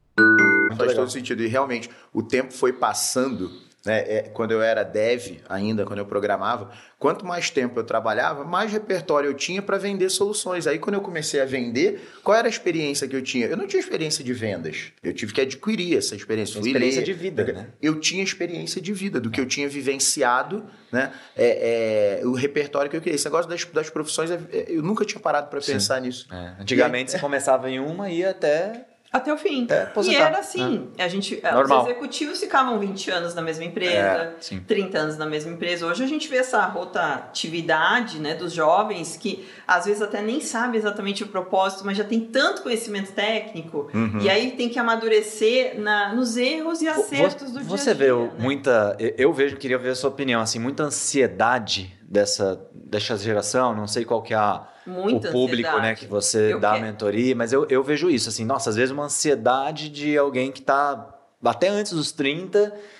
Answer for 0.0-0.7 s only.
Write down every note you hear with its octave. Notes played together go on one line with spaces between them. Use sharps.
A2 F#6
G2 C7